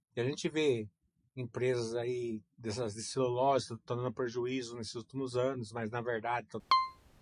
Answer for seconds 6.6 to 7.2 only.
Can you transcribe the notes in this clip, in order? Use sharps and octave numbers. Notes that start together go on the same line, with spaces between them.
C6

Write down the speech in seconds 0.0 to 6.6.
e a gente vê empresas aí dessas de celulose estão dando prejuízo nesses últimos anos, mas na verdade estão